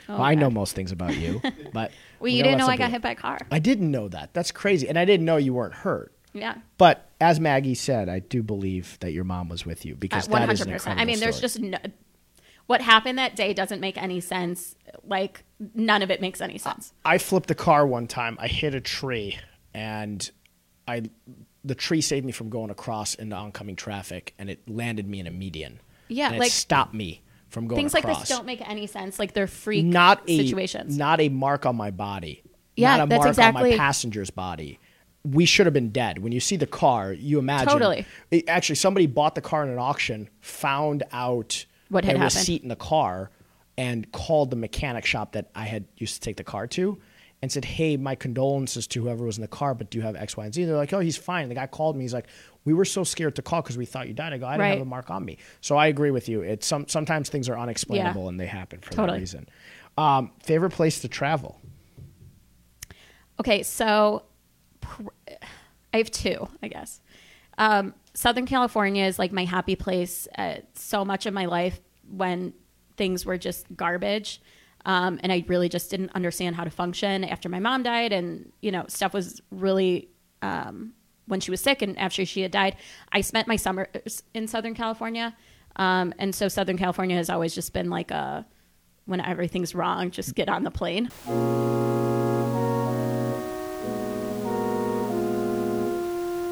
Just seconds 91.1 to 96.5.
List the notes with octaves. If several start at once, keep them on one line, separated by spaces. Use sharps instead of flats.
B2 A#3 C#4 F4 G#4
F#4 A#4
D#4 F#4
A#2 G#3 B3
F#4 A#4
F4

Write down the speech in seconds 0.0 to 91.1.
Oh, well, I know most things about you, but Well, we you didn't know I got hit by a car. I didn't know that. That's crazy, and I didn't know you weren't hurt. Yeah. But as Maggie said, I do believe that your mom was with you because Uh, that is an 100%. I mean, there's story. just no, what happened that day doesn't make any sense. Like, none of it makes any sense. I flipped a car one time. I hit a tree, and I the tree saved me from going across into oncoming traffic, and it landed me in a median. Yeah, like- stopped me from going Things like this don't make any sense. Like, they're freak not a situations. not a mark on my body. Yeah, not a that's mark on exactly- my passenger's body. We should have been dead. When you see the car, you imagine. Totally. It- actually, somebody bought the car in an auction, found out What had a happened. receipt in the car, and called the mechanic shop that I had used to take the car to, and said, "Hey, my condolences to whoever was in the car, but do you have X, Y, and Z?" They're like, "Oh, he's fine." The guy called me. He's like, "We were so scared to call because we thought you died." I go, "I didn't Right. have a mark on me." So I agree with you. It's some sometimes things are unexplainable and they happen for that reason. Um, favorite place to travel? Okay, so pr- I have two, I guess. Um, Southern California is like my happy place. Uh, so much of my life when things were just garbage, um, and I really just didn't understand how to function after my mom died, and you know stuff was really um, when she was sick and after she had died. I spent my summers in Southern California, um, and so Southern California has always just been like a when everything's wrong, just get on the plane.